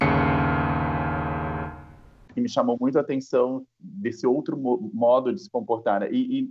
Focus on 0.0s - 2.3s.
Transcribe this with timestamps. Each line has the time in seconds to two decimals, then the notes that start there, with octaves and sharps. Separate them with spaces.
0.01 G1 D#2 C#3 C7 C#7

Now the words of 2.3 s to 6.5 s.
que me chamou muito a atenção desse outro modo de se comportar. Né? E,